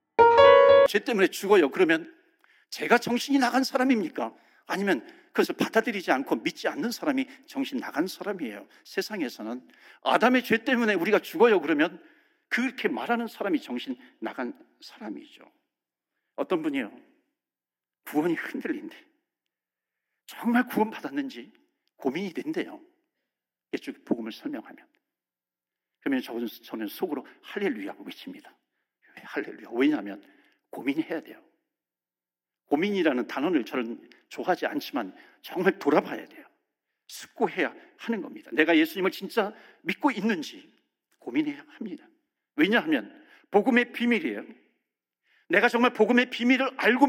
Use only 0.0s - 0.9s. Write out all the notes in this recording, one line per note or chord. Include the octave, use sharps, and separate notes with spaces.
A#4
C#5
B4
C#5